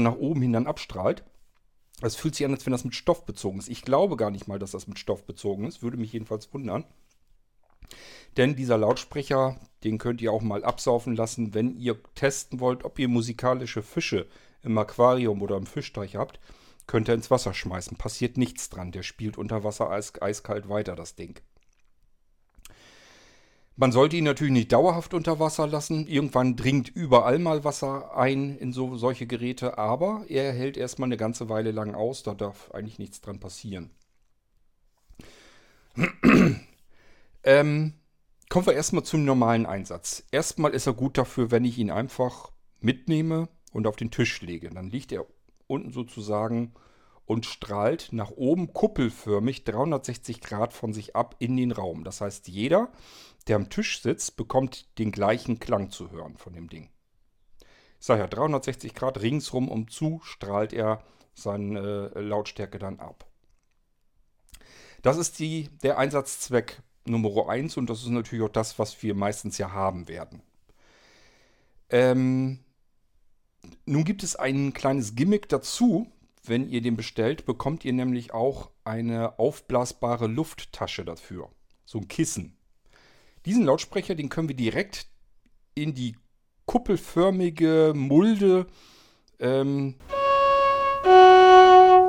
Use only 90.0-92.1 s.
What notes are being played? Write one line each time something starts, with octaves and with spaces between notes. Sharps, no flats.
C#5
F#4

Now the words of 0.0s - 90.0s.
nach oben hin dann abstrahlt. Es fühlt sich an, als wenn das mit Stoff bezogen ist. Ich glaube gar nicht mal, dass das mit Stoff bezogen ist. Würde mich jedenfalls wundern. Denn dieser Lautsprecher, den könnt ihr auch mal absaufen lassen, wenn ihr testen wollt, ob ihr musikalische Fische im Aquarium oder im Fischteich habt. Könnt ihr ins Wasser schmeißen. Passiert nichts dran. Der spielt unter Wasser eis eiskalt weiter, das Ding. Man sollte ihn natürlich nicht dauerhaft unter Wasser lassen. Irgendwann dringt überall mal Wasser ein in so, solche Geräte, aber er hält erstmal eine ganze Weile lang aus. Da darf eigentlich nichts dran passieren. ähm, kommen wir erstmal zum normalen Einsatz. Erstmal ist er gut dafür, wenn ich ihn einfach mitnehme und auf den Tisch lege. Dann liegt er unten sozusagen und strahlt nach oben kuppelförmig 360 Grad von sich ab in den Raum. Das heißt, jeder, der am Tisch sitzt, bekommt den gleichen Klang zu hören von dem Ding. Ich sage ja, 360 Grad ringsrum um zu strahlt er seine äh, Lautstärke dann ab. Das ist die, der Einsatzzweck Nummer 1 und das ist natürlich auch das, was wir meistens ja haben werden. Ähm, nun gibt es ein kleines Gimmick dazu. Wenn ihr den bestellt, bekommt ihr nämlich auch eine aufblasbare Lufttasche dafür. So ein Kissen. Diesen Lautsprecher, den können wir direkt in die kuppelförmige Mulde, ähm,